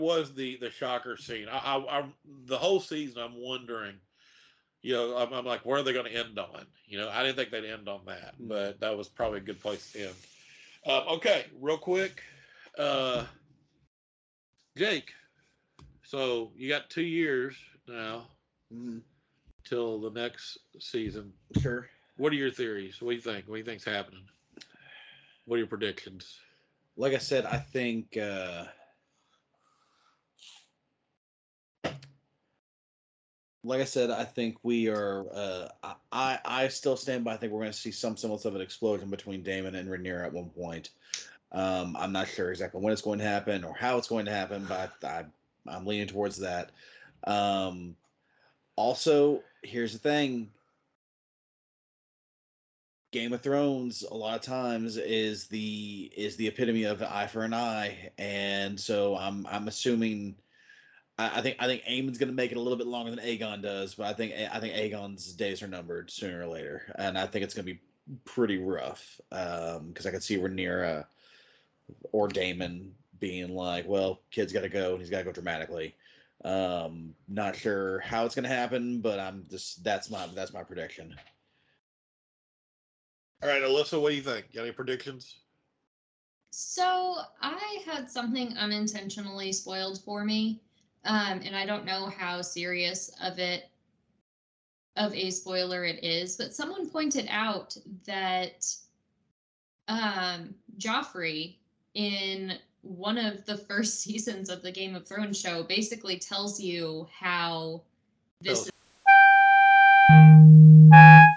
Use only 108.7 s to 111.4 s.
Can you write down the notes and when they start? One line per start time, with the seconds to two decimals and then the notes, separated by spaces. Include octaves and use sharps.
109.08 G5
110.09 D#3
110.92 G#5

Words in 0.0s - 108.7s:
was the the shocker scene. I, I I'm the whole season. I'm wondering, you know, I'm, I'm like, where are they going to end on? You know, I didn't think they'd end on that, Hmm. but that was probably a good place to end. Um, okay, real quick, uh, Jake. So you got two years now Mhm. till the next season. Sure. What are your theories? What do you think? What do you think's happening? What are your predictions? Like I said, I think uh like I said, I think we are uh I I still stand by I think we're gonna see some semblance of an explosion between Daemon and Rhaenyra at one point. Um I'm not sure exactly when it's going to happen or how it's going to happen, but I I'm leaning towards that. Um also, here's the thing. Game of Thrones a lot of times is the is the epitome of eye for an eye, and so I'm I'm assuming I, I think I think Aemond's going to make it a little bit longer than Aegon does, but I think I think Aegon's days are numbered sooner or later, and I think it's going to be pretty rough because I could see Rhaenyra or Daemon being like, "Well, kid's got to go, and he's got to go dramatically." Um, not sure how it's going to happen, but I'm just that's my that's my prediction. All right, Alyssa, what do you think? Got any predictions? So I had something unintentionally spoiled for me, um, and I don't know how serious of it of a spoiler it is, but someone pointed out that um, Joffrey in one of the first seasons of the Game of Thrones show basically tells you how this